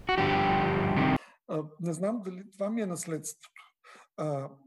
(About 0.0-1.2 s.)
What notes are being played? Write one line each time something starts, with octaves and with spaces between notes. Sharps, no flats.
F#4
G2 D3 F3 G4
C3 D#3 G3 C4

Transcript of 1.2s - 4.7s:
А, не знам дали това ми е наследството. А,